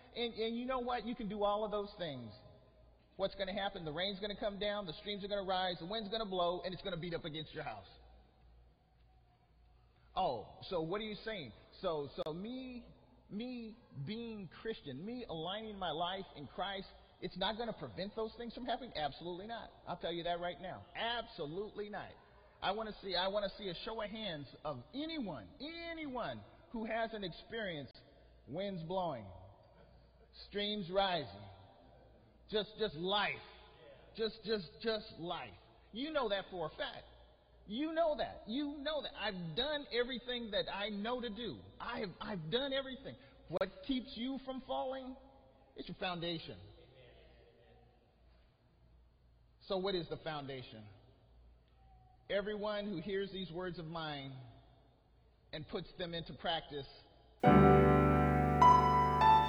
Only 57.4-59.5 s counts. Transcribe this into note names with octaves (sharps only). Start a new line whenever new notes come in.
D2 D3 G3 B3 F#5
B5
A5